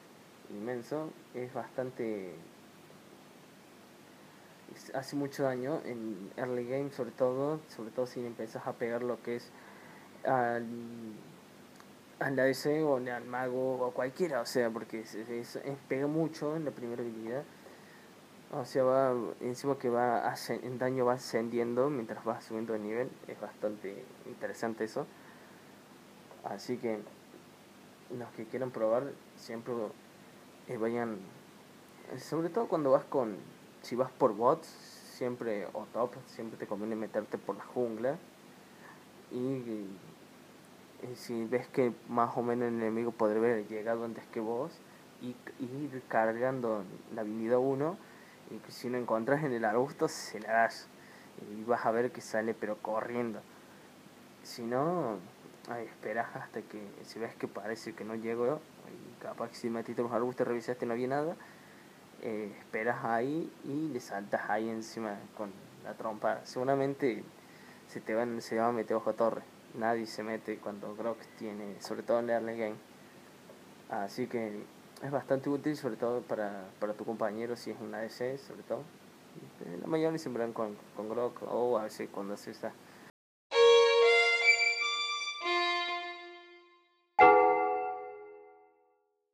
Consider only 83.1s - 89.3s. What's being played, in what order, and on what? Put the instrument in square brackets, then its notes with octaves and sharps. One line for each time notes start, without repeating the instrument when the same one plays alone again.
[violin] A#4 C#5
F5
D7
D6
F4
[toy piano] E4 G#4 B4 F#5 G#5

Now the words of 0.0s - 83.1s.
inmenso, es bastante... hace mucho daño en early game sobre todo, sobre todo si empiezas a pegar lo que es al, al ADC o al mago o cualquiera, o sea, porque es, pega mucho en la primera habilidad. O sea, va, encima que va en daño va ascendiendo mientras va subiendo de nivel, es bastante interesante eso. Así que los que quieran probar, siempre eh, vayan, sobre todo cuando vas con, si vas por bots, siempre, o top, siempre te conviene meterte por la jungla. Y, si ves que más o menos el enemigo podría haber llegado antes que vos, y, ir cargando la habilidad 1, y si no encontrás en el arbusto, se la das. Y vas a ver que sale, pero corriendo. Si no, Ay, esperas hasta que, si ves que parece que no llego, y capaz que si metiste los arbustos revisaste no había nada, eh, esperas ahí y le saltas ahí encima con la trompa. Seguramente se te van, se va a meter bajo torre. Nadie se mete cuando Grok tiene, sobre todo en early game. Así que es bastante útil, sobre todo para, para tu compañero si es un ADC, sobre todo. La mayoría siempre van con, con Grok o a veces cuando haces esa